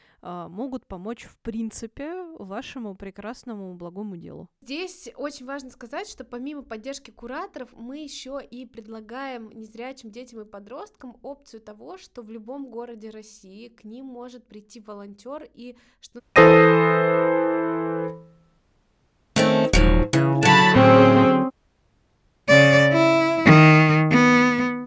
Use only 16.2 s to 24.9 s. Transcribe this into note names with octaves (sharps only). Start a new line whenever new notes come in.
E3 A4 C5 D#6 A#6 D#7
D#3 A3 C4 C#4
D#1 G#2 F3 F#3
C#3 E3
D3 F#3 A5 B5
A2 C4 C#4 G#4
C#3 D5
E4
D#3
B3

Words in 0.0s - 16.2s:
могут помочь, в принципе, вашему прекрасному благому делу. Здесь очень важно сказать, что помимо поддержки кураторов, мы еще и предлагаем незрячим детям и подросткам опцию того, что в любом городе России к ним может прийти волонтер и, что